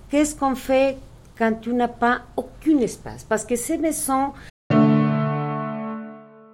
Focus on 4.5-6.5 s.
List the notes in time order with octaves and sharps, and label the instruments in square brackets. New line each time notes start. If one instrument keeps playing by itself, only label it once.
[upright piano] D3 A3